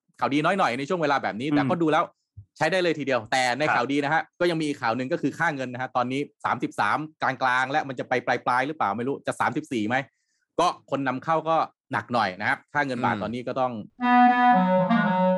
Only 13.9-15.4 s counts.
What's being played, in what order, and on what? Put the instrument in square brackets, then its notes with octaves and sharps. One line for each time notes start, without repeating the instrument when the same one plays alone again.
[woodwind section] B3
B3
F#3
F3
A#3
G#3
F#3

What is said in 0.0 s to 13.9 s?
ข่าวดีน้อยหน่อยในช่วงเวลาแบบนี้ แต่ก็ดูแล้วใช้ได้เลยทีเดียว แต่ในข่าวดีนะฮะก็ยังมีอีกข่าวหนึ่งก็คือค่าเงินนะฮะตอนนี้ 33 กลางกลางและมันจะไปปลายปลายหรือเปล่าไม่รู้จะ 34ไหม ก็คนนำเข้าก็หนักหน่อยนะครับค่าเงินบาทตอนนี้ก็ต้อง